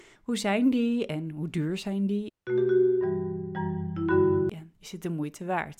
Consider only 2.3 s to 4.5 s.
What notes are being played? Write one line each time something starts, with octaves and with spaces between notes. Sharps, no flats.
B2 A3 F#4
G4
F#4
G2 E3 G3
F#2 E3 G3
E4
G2 D3 G3 F#4